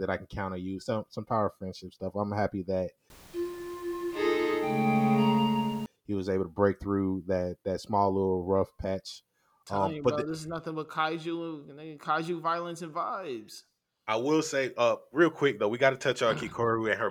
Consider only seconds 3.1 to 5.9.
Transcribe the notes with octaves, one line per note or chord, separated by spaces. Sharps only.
F4
D#4 G#4 A4
C#3 G#3 A3 G5
A#5